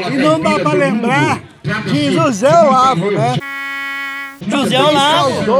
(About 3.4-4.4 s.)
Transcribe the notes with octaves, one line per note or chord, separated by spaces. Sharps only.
C#4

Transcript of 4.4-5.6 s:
José Olavo,